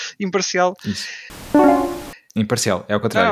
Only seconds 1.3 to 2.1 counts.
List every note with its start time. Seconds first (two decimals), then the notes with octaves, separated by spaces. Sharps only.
1.54 D4
1.59 F#4
1.64 C#4
1.68 F4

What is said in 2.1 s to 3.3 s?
Imparcial, é ao contrário.